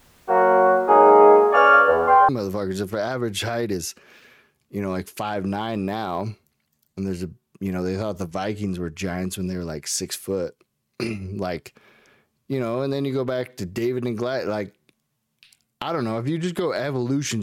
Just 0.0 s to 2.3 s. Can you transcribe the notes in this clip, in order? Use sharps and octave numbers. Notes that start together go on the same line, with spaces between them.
F#3 A#3 F#4
F#3 G#3 A#3 D#4 G#4
C#3 B4 D5 G#5 C#6 F6
E2
G5 C6